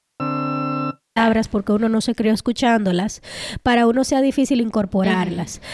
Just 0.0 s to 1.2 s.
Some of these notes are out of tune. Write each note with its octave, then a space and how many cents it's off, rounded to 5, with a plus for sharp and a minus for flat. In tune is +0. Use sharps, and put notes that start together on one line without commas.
D3 +0 C4 +0 E6 +25